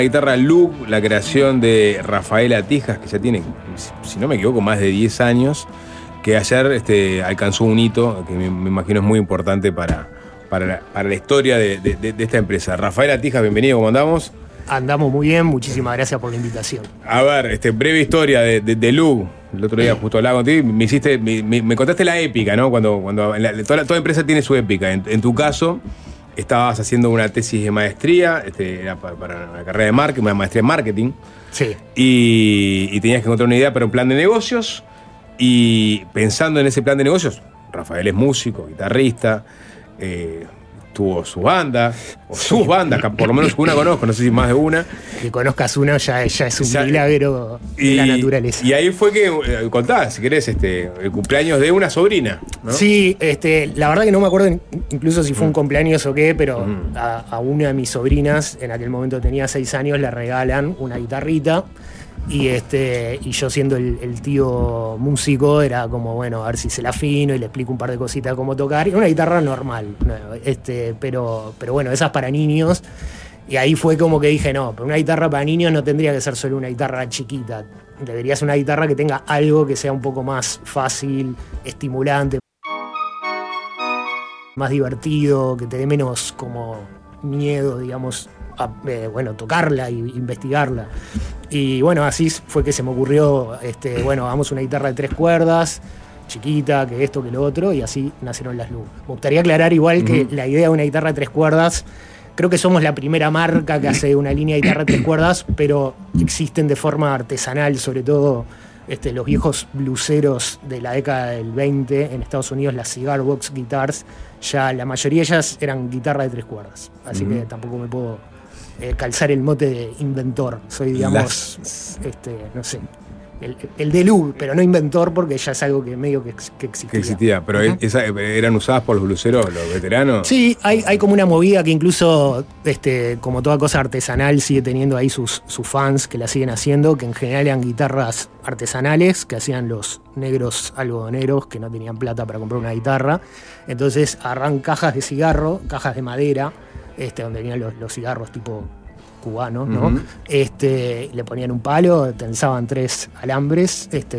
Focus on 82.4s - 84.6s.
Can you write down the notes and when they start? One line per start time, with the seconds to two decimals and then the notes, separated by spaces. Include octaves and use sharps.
82.65 G#3 B3 D#4 C#6
82.93 D#6
83.22 G#3 D#4 F#4 C#6
83.49 C#6
83.78 B3 D#4 F#4 D#6
84.06 C#6